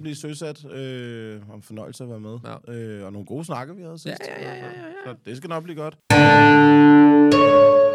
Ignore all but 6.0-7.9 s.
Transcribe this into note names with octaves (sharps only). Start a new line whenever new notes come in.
D3
C#5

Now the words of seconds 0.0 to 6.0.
blive søsat. Øh, om fornøjelse at være med. Ja. Øh, og nogle gode snakker, vi havde sidst. Ja, ja, ja, ja, ja, Så det skal nok blive godt.